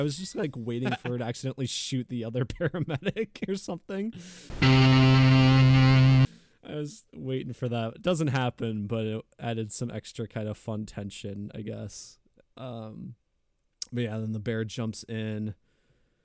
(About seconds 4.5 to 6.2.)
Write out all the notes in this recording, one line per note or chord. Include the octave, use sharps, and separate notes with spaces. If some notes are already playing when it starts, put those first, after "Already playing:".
C3